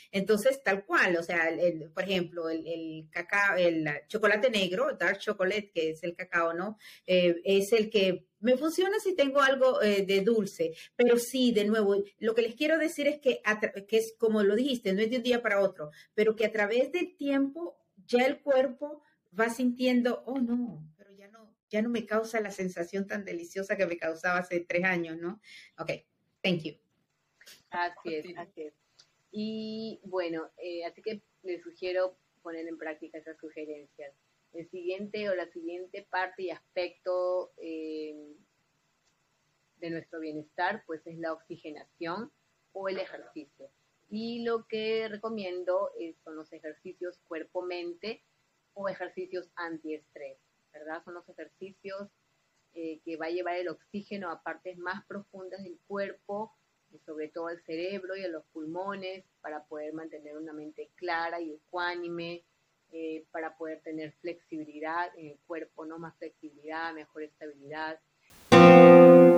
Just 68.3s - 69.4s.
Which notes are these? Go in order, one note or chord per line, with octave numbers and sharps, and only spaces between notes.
F3 B3 C4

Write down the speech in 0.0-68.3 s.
Entonces, tal cual, o sea, el, por ejemplo, el, cacao, el chocolate negro, dark chocolate, que es el cacao, ¿no? Eh, es el que me funciona si tengo algo eh, de dulce, pero sí, de nuevo, lo que les quiero decir es que, que es como lo dijiste, no es de un día para otro, pero que a través del tiempo ya el cuerpo va sintiendo, oh no, pero ya no, ya no me causa la sensación tan deliciosa que me causaba hace tres años, ¿no? Ok, thank you. Así es, así es. Y bueno, eh, así que les sugiero poner en práctica esas sugerencias. El siguiente o la siguiente parte y aspecto eh, de nuestro bienestar, pues es la oxigenación o el ejercicio. Y lo que recomiendo son los ejercicios cuerpo-mente o ejercicios antiestrés, ¿verdad? Son los ejercicios eh, que va a llevar el oxígeno a partes más profundas del cuerpo, y sobre todo al cerebro y a los pulmones, para poder mantener una mente clara y ecuánime, eh, para poder tener flexibilidad en el cuerpo, no más flexibilidad, mejor estabilidad,